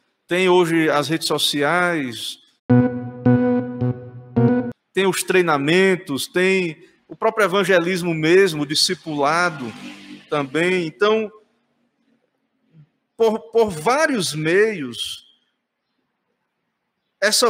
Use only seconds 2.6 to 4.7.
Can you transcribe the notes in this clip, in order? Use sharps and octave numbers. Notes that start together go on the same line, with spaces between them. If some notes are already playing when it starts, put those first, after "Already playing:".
B2 B3
B2 B3
B2
B2 A#3
B3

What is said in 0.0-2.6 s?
tem hoje as redes sociais,